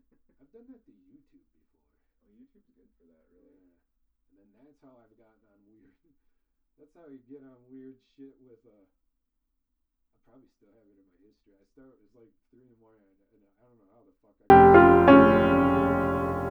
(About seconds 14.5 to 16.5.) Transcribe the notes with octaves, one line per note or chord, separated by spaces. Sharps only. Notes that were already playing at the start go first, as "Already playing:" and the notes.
Already playing: F1 G4
F4
C#4